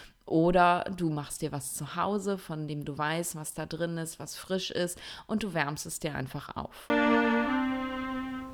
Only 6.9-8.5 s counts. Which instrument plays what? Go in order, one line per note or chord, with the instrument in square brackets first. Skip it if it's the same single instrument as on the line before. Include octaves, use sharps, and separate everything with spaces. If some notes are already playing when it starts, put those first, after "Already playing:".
Already playing: [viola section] A#3 D4
C4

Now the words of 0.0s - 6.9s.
Oder du machst dir was zu Hause, von dem du weißt, was da drin ist, was frisch ist, und du wärmst es dir einfach auf.